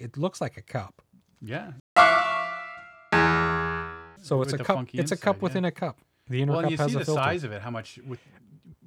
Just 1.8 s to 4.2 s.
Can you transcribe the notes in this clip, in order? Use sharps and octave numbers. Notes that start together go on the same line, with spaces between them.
E5 F5 C#6 D6 F6 F#6
E2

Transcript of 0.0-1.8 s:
It looks like a cup. Yeah.